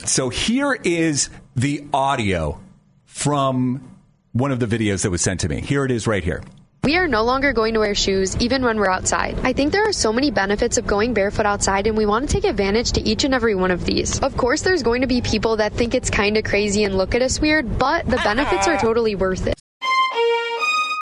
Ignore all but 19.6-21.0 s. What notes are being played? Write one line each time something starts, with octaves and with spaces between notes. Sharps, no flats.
C6
A#4
D#6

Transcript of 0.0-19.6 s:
So here is the audio from one of the videos that was sent to me. Here it is right here. We are no longer going to wear shoes even when we're outside. I think there are so many benefits of going barefoot outside and we want to take advantage to each and every one of these. Of course, there's going to be people that think it's kind of crazy and look at us weird, but the benefits are totally worth it.